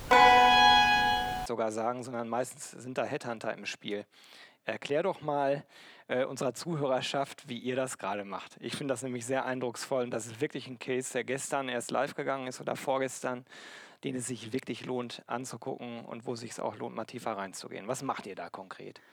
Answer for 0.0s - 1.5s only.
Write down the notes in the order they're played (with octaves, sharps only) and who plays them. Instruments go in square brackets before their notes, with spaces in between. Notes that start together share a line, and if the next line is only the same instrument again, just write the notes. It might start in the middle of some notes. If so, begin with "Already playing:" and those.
[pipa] B3 B4 [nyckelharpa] F#5 G#5